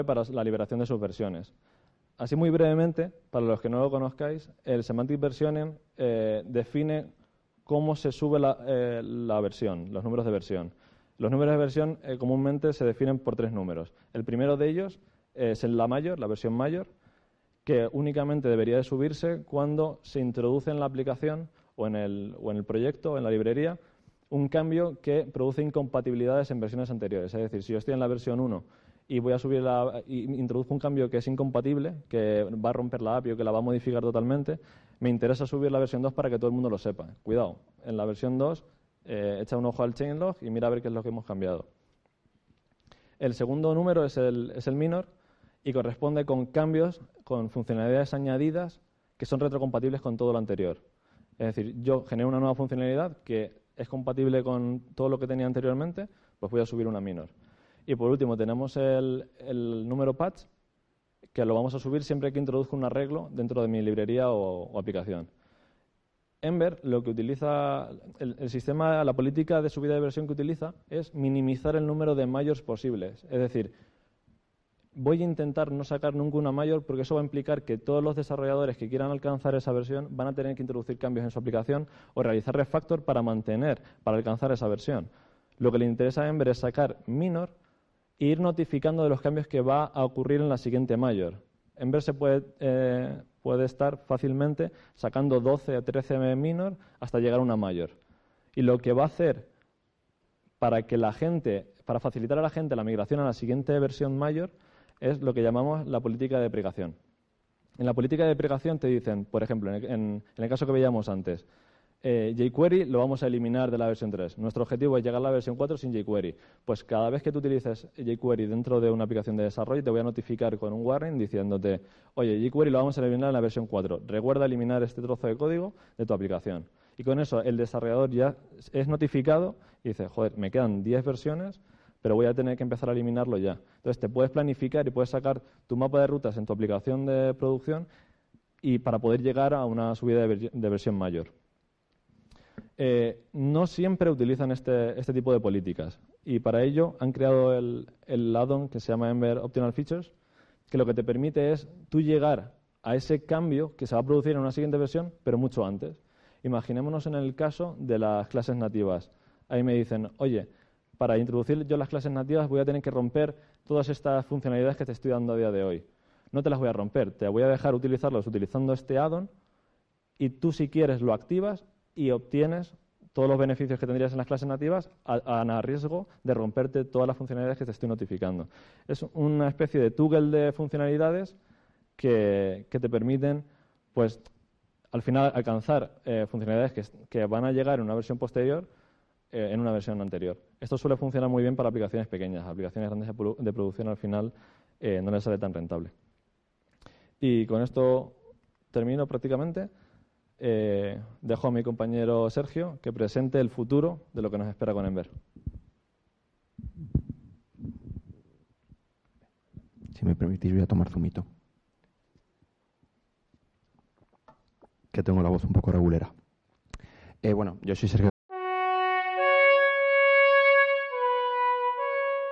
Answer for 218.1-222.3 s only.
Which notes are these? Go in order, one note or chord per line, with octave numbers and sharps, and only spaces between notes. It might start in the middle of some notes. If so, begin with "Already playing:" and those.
F#4
C#5
C#5
B4
C#5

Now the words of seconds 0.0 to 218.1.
para la liberación de sus versiones. Así muy brevemente, para los que no lo conozcáis, el Semantic Versioning eh, define cómo se sube eh, la, versión, los números de versión. Los números de versión eh, comúnmente se definen por tres números. El primero de ellos es la mayor, la versión mayor, que únicamente debería de subirse cuando se introduce en la aplicación o en el, o en el proyecto o en la librería un cambio que produce incompatibilidades en versiones anteriores. Es decir, si yo estoy en la versión 1 y voy a subir la, introduzco un cambio que es incompatible, que va a romper la API o que la va a modificar totalmente, me interesa subir la versión 2 para que todo el mundo lo sepa. Cuidado, en la versión 2 eh, echa un ojo al changelog y mira a ver qué es lo que hemos cambiado. El segundo número es el, es el minor y corresponde con cambios, con funcionalidades añadidas que son retrocompatibles con todo lo anterior. Es decir, yo genero una nueva funcionalidad que es compatible con todo lo que tenía anteriormente, pues voy a subir una minor. Y por último tenemos el, número patch, que lo vamos a subir siempre que introduzca un arreglo dentro de mi librería o, aplicación. Ember lo que utiliza, el, sistema, la política de subida de versión que utiliza es minimizar el número de mayores posibles. Es decir, voy a intentar no sacar nunca una mayor porque eso va a implicar que todos los desarrolladores que quieran alcanzar esa versión van a tener que introducir cambios en su aplicación o realizar refactor para mantener, para alcanzar esa versión. Lo que le interesa a Ember es sacar minor e ir notificando de los cambios que va a ocurrir en la siguiente mayor. Ember se puede, eh, puede estar fácilmente sacando 12 o 13 minor hasta llegar a una mayor. Y lo que va a hacer para que la gente, para facilitar a la gente la migración a la siguiente versión mayor, es lo que llamamos la política de deprecación. En la política de deprecación te dicen, por ejemplo, en el caso que veíamos antes, eh, jQuery lo vamos a eliminar de la versión 3. Nuestro objetivo es llegar a la versión 4 sin jQuery. Pues cada vez que tú utilices jQuery dentro de una aplicación de desarrollo, te voy a notificar con un warning diciéndote, oye, jQuery lo vamos a eliminar en la versión 4. Recuerda eliminar este trozo de código de tu aplicación. Y con eso el desarrollador ya es notificado y dice, joder, me quedan 10 versiones, pero voy a tener que empezar a eliminarlo ya. Entonces te puedes planificar y puedes sacar tu mapa de rutas en tu aplicación de producción y para poder llegar a una subida de versión mayor. Eh, no siempre utilizan este, este, tipo de políticas y para ello han creado el, el add-on que se llama Ember Optional Features, que lo que te permite es tú llegar a ese cambio que se va a producir en una siguiente versión, pero mucho antes. Imaginémonos en el caso de las clases nativas. Ahí me dicen, oye, para introducir yo las clases nativas voy a tener que romper todas estas funcionalidades que te estoy dando a día de hoy. No te las voy a romper, te voy a dejar utilizarlos utilizando este add-on y tú si quieres lo activas y obtienes todos los beneficios que tendrías en las clases nativas a, riesgo de romperte todas las funcionalidades que te estoy notificando. Es una especie de toggle de funcionalidades que, te permiten, pues, al final alcanzar eh, funcionalidades que, van a llegar en una versión posterior eh, en una versión anterior. Esto suele funcionar muy bien para aplicaciones pequeñas. Aplicaciones grandes de, producción al final eh, no les sale tan rentable. Y con esto termino prácticamente. Eh, dejo a mi compañero Sergio que presente el futuro de lo que nos espera con Ember. Si me permitís, voy a tomar zumito. Que tengo la voz un poco regulera. Eh, bueno, yo soy Sergio